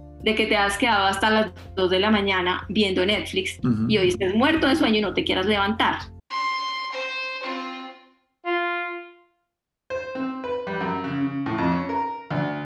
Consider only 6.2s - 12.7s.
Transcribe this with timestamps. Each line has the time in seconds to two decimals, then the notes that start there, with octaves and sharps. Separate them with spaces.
6.30 C6
6.92 C5
7.41 C4 F4
8.46 F4
9.90 C5
10.15 C4
10.44 B4
10.67 G3
10.80 F#2
11.04 C#3
11.21 C#3
11.46 A2
11.58 F2
11.72 C#4
11.89 A#4
12.31 D2